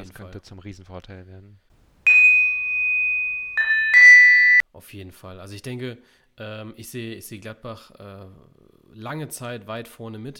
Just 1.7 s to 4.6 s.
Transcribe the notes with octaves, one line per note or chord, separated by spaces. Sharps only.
D#7
A6
B6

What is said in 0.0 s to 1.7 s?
Und das könnte zum Riesenvorteil werden.